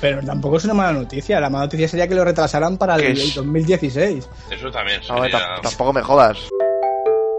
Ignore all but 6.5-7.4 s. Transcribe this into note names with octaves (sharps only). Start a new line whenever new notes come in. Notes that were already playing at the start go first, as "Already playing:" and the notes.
Already playing: G4 B4
E5
G5
A4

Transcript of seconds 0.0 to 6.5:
Pero tampoco es una mala noticia. La mala noticia sería que lo retrasaran para ¿Qué el es? 2016. Eso también sería... tam- tampoco me jodas.